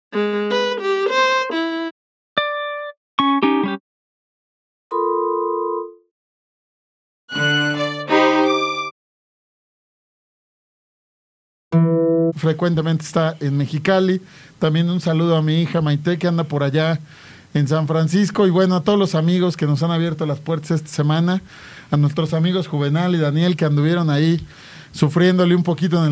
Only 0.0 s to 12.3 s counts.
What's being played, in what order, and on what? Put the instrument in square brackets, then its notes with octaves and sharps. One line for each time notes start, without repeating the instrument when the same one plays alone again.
[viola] G#3
B4
G4
C5
E4
[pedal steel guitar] D5
C#4 C#6
C#4 D#4 G4
G3 C#4 G4
[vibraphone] F4 A4 A#4 B5 C6 D#6
[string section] D3 F#6
D5
D#4 G4 C5 B5
D6
[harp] E3